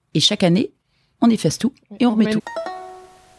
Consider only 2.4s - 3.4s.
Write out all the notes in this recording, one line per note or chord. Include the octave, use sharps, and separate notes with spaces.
A#5
E5
F#4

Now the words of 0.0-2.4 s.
Et chaque année, on efface tout et on remet tout.